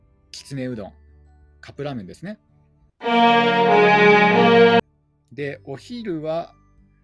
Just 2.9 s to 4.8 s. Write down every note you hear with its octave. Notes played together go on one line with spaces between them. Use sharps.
D3 F#3 A#3
G#3
A#2 F#3 A#3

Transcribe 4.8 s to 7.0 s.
で、お昼は、